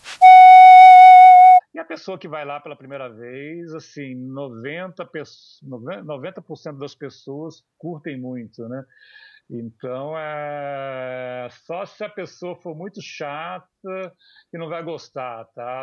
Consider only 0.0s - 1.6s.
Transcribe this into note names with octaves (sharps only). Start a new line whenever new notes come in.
F#5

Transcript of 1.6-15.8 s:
E a pessoa que vai lá pela primeira vez, assim, 90%, 90 das pessoas curtem muito, né? Então, é só se a pessoa for muito chata que não vai gostar, tá?